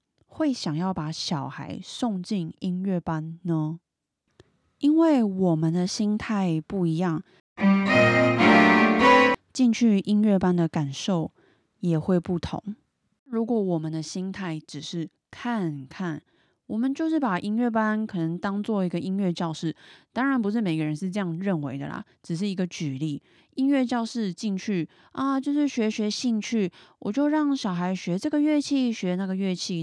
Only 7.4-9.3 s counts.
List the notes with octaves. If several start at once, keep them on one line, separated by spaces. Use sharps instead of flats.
G3
A#2 C4 D#5
F#3 A3 A#3 D4 F4 G4
C4 B4 C#5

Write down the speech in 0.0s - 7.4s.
会想要把小孩送进音乐班呢？因为我们的心态不一样，